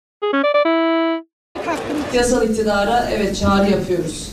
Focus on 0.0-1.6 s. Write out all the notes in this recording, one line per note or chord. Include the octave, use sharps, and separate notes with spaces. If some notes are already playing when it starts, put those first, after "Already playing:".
G#4
C#4
D5
D5
E4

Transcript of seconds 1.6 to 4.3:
Yasal iktidara evet çağrı yapıyoruz.